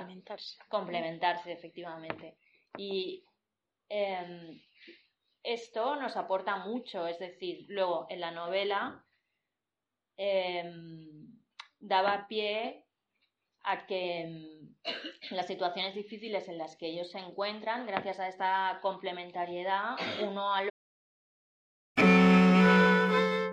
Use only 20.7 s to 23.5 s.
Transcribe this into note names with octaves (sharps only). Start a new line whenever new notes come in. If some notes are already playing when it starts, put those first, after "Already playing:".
F#3 C4 A4
A4 B4
A4 C5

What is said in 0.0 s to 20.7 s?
Complementarse. Complementarse, efectivamente. Y em, esto nos aporta mucho, es decir, luego en la novela em, daba pie a que em, las situaciones difíciles en las que ellos se encuentran, gracias a esta complementariedad, uno al